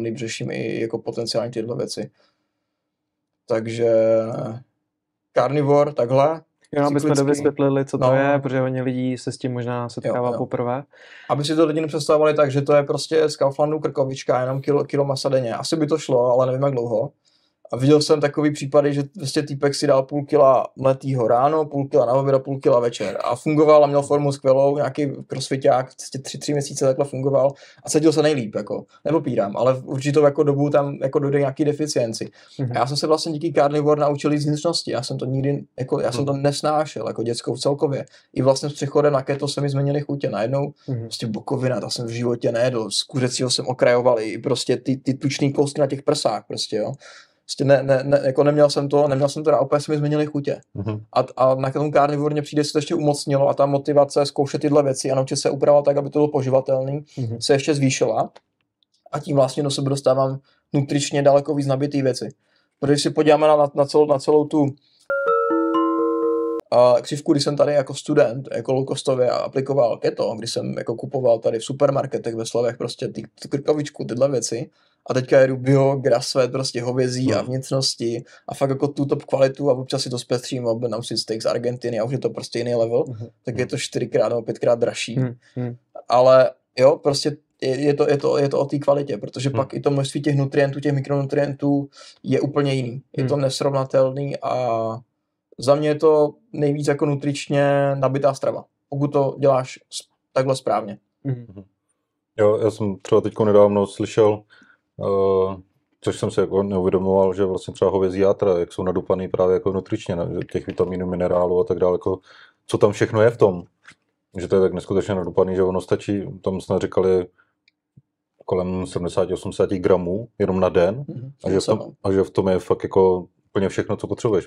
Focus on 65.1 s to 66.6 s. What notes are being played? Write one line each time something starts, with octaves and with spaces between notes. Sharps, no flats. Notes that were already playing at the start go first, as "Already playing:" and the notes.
Already playing: C#5 F6
A#4 E6
E4
E4 C6
A#4
A#4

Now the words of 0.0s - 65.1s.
líp řeším i jako potenciálně tyhle věci. Takže carnivore, takhle. Jo, aby jsme cyklicky. dovysvětlili, co to No. je, protože hodně lidí se s tím možná setkává Jo, jo. poprvé. Aby si to lidi nepředstavovali tak, že to je prostě z Kauflandu krkovička, jenom kilo, kilo masa denně. Asi by to šlo, ale nevím jak dlouho. A viděl jsem takový případy, že prostě týpek si dal půl kila mletýho ráno, půl kila na oběd a půl kila večer. A fungoval a měl formu skvělou, nějaký crossfiták, prostě tři, tři měsíce takhle fungoval a cítil se nejlíp, jako. Nepopírám, ale v určitou jako dobu tam jako dojde nějaký deficienci. Mhm. A já jsem se vlastně díky Carnivore naučil jít z vnitřnosti. Já jsem to nikdy, jako, já jsem to nesnášel, jako dětskou celkově. I vlastně s přechodem na keto se mi změnily chutě. Najednou Mhm. prostě bokovina, to jsem v životě nejedl. Z kuřecího jsem okrajoval i prostě ty, ty tučný kousky na těch prsách, prostě jo. Prostě ne, ne, ne, jako neměl jsem to, neměl jsem to, a úplně se mi změnily chutě. Mhm. A, a na tom karnivorně přijde se to ještě umocnilo a ta motivace zkoušet tyhle věci a naučit se upravovat tak, aby to bylo poživatelný, Mhm. se ještě zvýšila. A tím vlastně do sebe dostávám nutričně daleko víc nabitý věci. Protože když si podíváme na, na, celou, na celou tu uh,